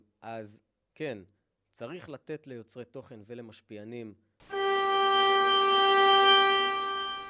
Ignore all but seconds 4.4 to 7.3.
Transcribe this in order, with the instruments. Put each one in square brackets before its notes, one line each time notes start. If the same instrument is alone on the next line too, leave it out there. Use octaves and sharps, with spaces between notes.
[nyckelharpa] G4 G5